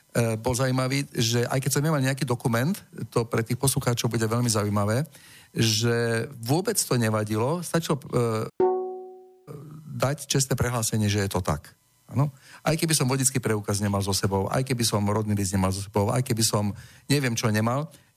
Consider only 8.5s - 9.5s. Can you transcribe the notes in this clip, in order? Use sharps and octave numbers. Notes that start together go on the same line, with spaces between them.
F#4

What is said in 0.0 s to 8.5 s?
bol zaujímavý, že aj keď som nemal nejaký dokument, to pre tých poslucháčov bude veľmi zaujímavé, že vôbec to nevadilo, stačilo e,